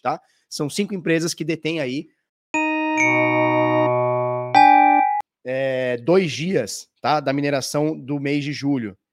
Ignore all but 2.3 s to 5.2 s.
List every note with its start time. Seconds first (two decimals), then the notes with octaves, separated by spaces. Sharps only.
2.54 D#4 A#5 D#7
2.98 B2 C#7 D7
4.55 D4 G5 G#5 B6